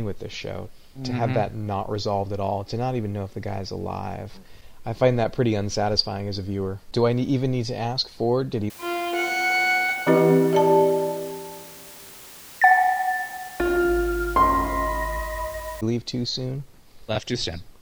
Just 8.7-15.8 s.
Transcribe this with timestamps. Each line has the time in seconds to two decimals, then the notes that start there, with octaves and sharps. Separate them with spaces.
8.81 F4
9.15 F#5
10.07 E3 C4 E4 G4 B4 D#5
10.53 G4 D5 A5
12.61 F#5 A6
13.60 G#1 F4 F6
14.36 D#5 B5 C6